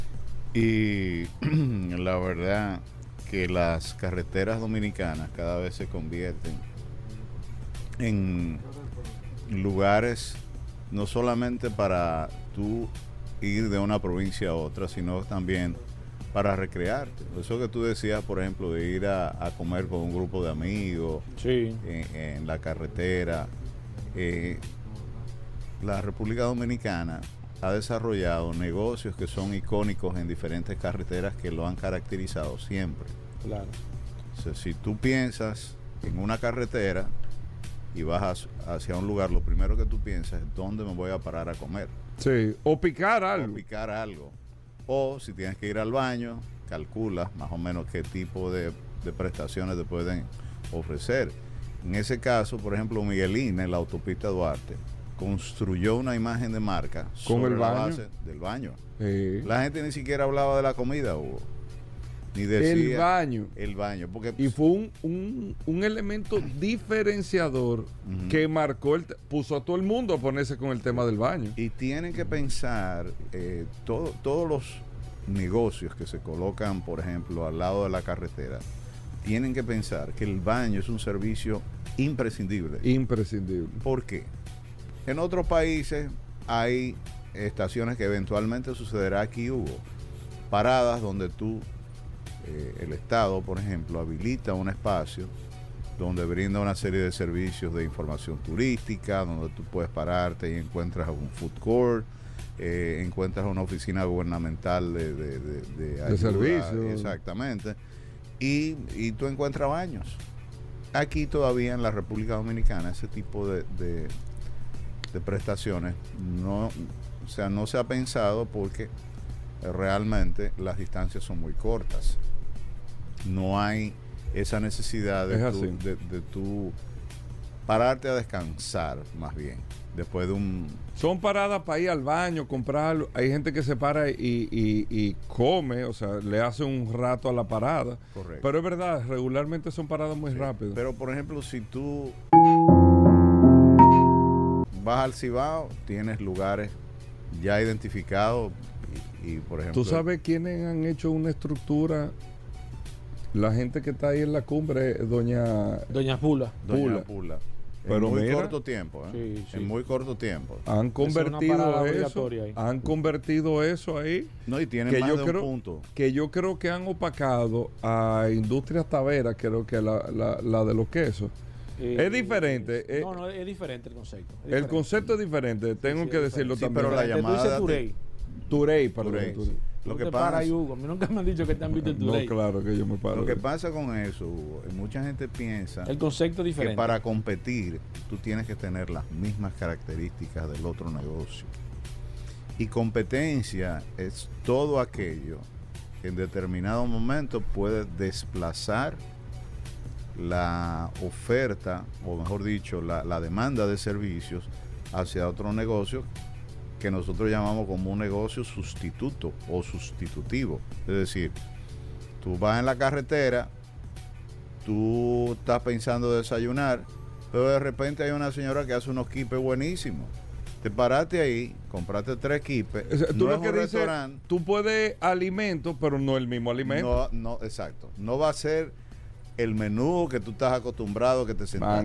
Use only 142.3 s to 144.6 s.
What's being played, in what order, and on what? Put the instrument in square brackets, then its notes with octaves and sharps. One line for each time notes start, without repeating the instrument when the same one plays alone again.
[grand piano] E3 [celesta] G#5
[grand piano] F2
F2
C3
[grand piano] F3 [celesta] A#5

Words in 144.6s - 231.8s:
vas al Cibao, tienes lugares ya identificados y, y, por ejemplo... ¿Tú sabes quiénes han hecho una estructura? La gente que está ahí en la cumbre, doña... Doña Pula. Doña Pula. Pula. Pero en muy mira- corto tiempo, ¿eh? Sí, sí. En muy corto tiempo. Han convertido eso, ahí. han convertido eso ahí, No, y tiene que más yo de creo, un punto. que yo creo que han opacado a Industrias Taveras, creo que la, la, la de los quesos. Eh, Es diferente, eh. no, no, es diferente el concepto. es El diferente. concepto es diferente, tengo sí, que decirlo Sí, también. pero la. Tú llamada dices de- Turey. Turey, perdón. Turey, Turey. Lo Tú que pasa, ahí, Hugo. A mí nunca me han dicho que te han visto el No, Turey. claro que yo me paro. lo que pasa con eso, Hugo, mucha gente piensa El concepto es que diferente. para competir tú tienes que tener las mismas características del otro negocio. Y competencia es todo aquello que en determinado momento puede desplazar la oferta, o mejor dicho, la, la demanda de servicios hacia otro negocio que nosotros llamamos como un negocio sustituto o sustitutivo. Es decir, tú vas en la carretera, tú estás pensando desayunar, pero de repente hay una señora que hace unos quipes buenísimos. Te paraste ahí, compraste tres quipes. O sea, tú no lo es que un dices, restaurante. tú puedes alimento, pero no el mismo alimento. No, no, exacto. No va a ser el menú que tú estás acostumbrado que te sentaste.